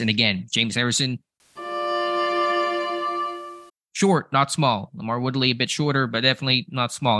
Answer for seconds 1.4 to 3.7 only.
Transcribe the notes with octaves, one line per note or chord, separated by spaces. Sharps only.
F4 D5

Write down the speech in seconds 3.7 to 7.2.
short, not small. LaMarr Woodley a bit shorter, but definitely not small.